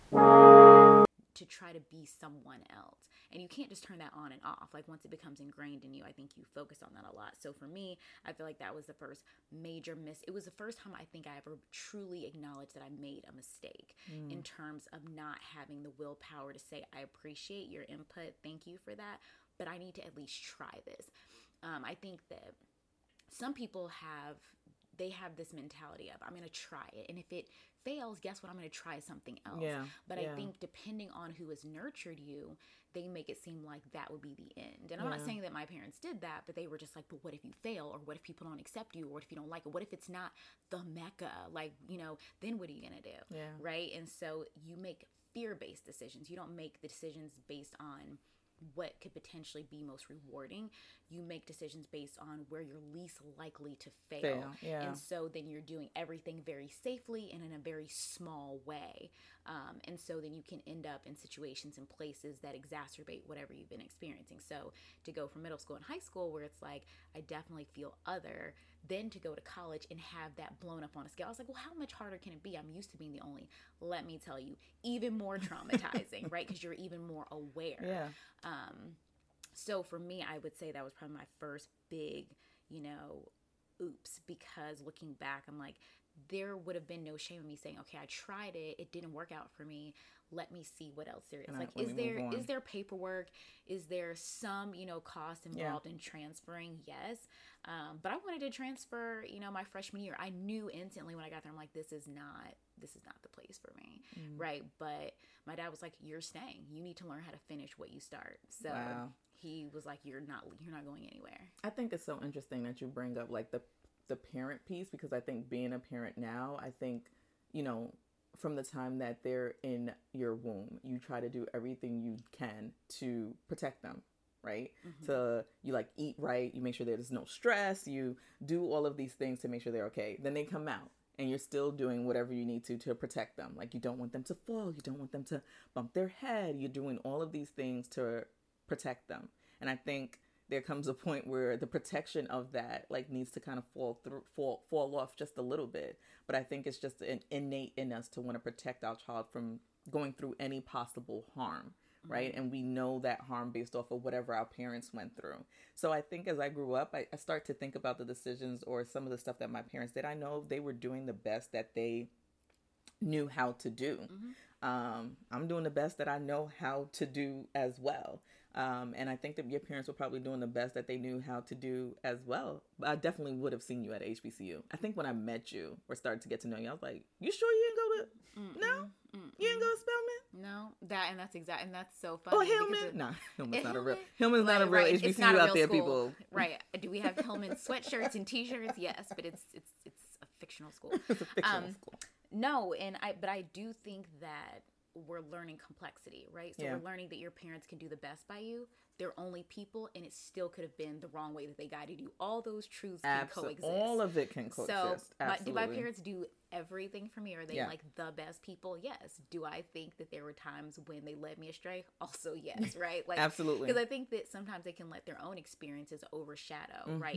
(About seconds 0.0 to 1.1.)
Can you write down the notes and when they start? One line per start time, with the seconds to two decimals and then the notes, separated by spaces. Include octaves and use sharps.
0.14 C#3 G#3 A#3 G#4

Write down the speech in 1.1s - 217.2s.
to try to be someone else. And you can't just turn that on and off. Like once it becomes ingrained in you, I think you focus on that a lot. So for me, I feel like that was the first major miss. It was the first time I think I ever truly acknowledged that I made a mistake in mm. terms of not having the willpower to say, I appreciate your input. Thank you for that. But I need to at least try this. Um, I think that some people have they have this mentality of I'm going to try it and if it fails guess what I'm going to try something else. Yeah, But I think depending on who has nurtured you, they make it seem like that would be the end. And I'm not saying that my parents did that, but they were just like, but what if you fail or what if people don't accept you or what if you don't like it? What if it's not the mecca? Like, you know, then what are you going to do? Yeah. Right? And so you make fear-based decisions. You don't make the decisions based on what could potentially be most rewarding. You make decisions based on where you're least likely to fail. Fail, yeah. And so then you're doing everything very safely and in a very small way. Um, and so then you can end up in situations and places that exacerbate whatever you've been experiencing. So to go from middle school and high school, where it's like, I definitely feel other, then to go to college and have that blown up on a scale. I was like, well, how much harder can it be? I'm used to being the only. Let me tell you, even more traumatizing, right? Because you're even more aware Yeah. Um, so for me i would say that was probably my first big you know oops because looking back i'm like there would have been no shame in me saying, okay, I tried it, it didn't work out for me. Let me see what else there is. And like, is there is there on. is there paperwork? Is there some you know cost involved in transferring? Yes, um, but I wanted to transfer. You know, my freshman year, I knew instantly when I got there, I'm like, this is not this is not the place for me, Mm. right? But my dad was like, you're staying. You need to learn how to finish what you start. So Wow. he was like, you're not you're not going anywhere. I think it's so interesting that you bring up like the the parent piece because I think being a parent now, I think, you know, from the time that they're in your womb, you try to do everything you can to protect them, right? Mm-hmm. So you like eat right, you make sure there's no stress, you do all of these things to make sure they're okay. Then they come out and you're still doing whatever you need to to protect them. Like you don't want them to fall, you don't want them to bump their head. You're doing all of these things to protect them. And I think there comes a point where the protection of that like needs to kind of fall through fall fall off just a little bit. But I think it's just an innate in us to want to protect our child from going through any possible harm. Right. And we know that harm based off of whatever our parents went through. So I think as I grew up, I, I start to think about the decisions or some of the stuff that my parents did. I know they were doing the best that they knew how to do. Um, I'm doing the best that I know how to do as well. Um, and I think that your parents were probably doing the best that they knew how to do as well. But I definitely would have seen you at HBCU. I think when I met you or started to get to know you, I was like, "You sure you didn't go to? No, you didn't go to Spelman No, that and that's exact and that's so funny. because Hillman? Nah, Hillman's not a real. Hillman's not a real right. HBCU a out there, school. people. Right? Do we have Hillman sweatshirts and T-shirts? Yes, but it's it's it's a fictional school. It's a fictional Um, school. No, and I but I do think that we're learning complexity, right? So Yeah. we're learning that your parents can do the best by you. They're only people, and it still could have been the wrong way that they guided you. All those truths can Absolutely, coexist. all of it can So, coexist. my, do my parents do everything for me? Are they Yeah. like the best people? Yes. Do I think that there were times when they led me astray? Also, yes. Right? Like Absolutely. Because I think that sometimes they can let their own experiences overshadow, right?